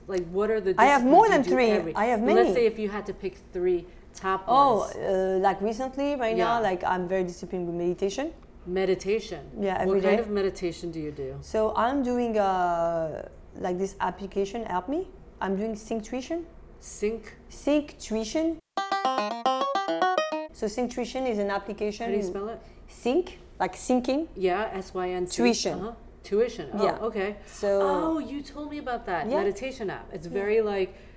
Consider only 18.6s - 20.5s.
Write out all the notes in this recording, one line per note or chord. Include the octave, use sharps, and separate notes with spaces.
G4
G4
C4
G#3
A#3
C4
C#5
G4
E3
F#4
D#5
D#4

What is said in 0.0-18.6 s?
Like, what are the? I have more than three. every- I have But Let's say if you had to pick three top Oh, ones. uh, like recently, right Yeah. now, like I'm very disciplined with meditation. meditation. Yeah, What every kind of meditation do you do? So I'm doing uh, like this application help me. I'm doing Synctuition. Sync. Synctuition.